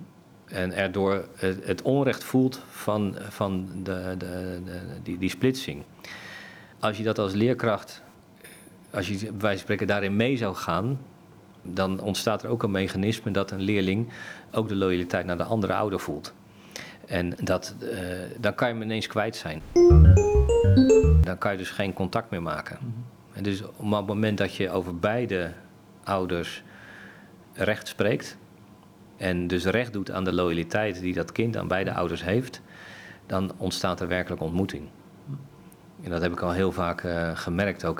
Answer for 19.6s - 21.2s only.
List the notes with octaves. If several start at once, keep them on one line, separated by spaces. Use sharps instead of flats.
F4
D#2
F#2
G#4
C2
A#4
G2
C4
A4
D#2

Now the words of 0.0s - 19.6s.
En erdoor het, het onrecht voelt van, van de, de, die, die splitsing. Als je dat als leerkracht, als je wij spreken daarin mee zou gaan, dan ontstaat er ook een mechanisme dat een leerling ook de loyaliteit naar de andere ouder voelt. En dat, uh, dan kan je hem ineens kwijt zijn.